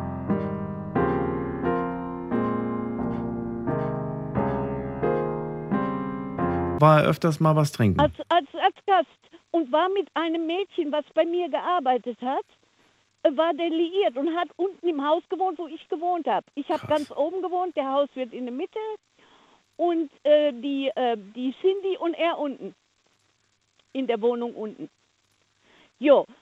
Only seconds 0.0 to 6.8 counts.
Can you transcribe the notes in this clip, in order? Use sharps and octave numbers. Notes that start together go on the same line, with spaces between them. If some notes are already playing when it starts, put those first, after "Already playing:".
Already playing: F2 C3 G3
G#2 D#3 G3
D#2 C#3 F3 C4 G4
F3 C4 F4 A#4
A#2 G#3 C4
C2 A#2 F3
C3 D#3 G#3
C#2 C3 G3 C#4 G#4
D#3 A#3 F4 G#4 C5
C#3 G3 C4
F2 C#3 F3 C4 F4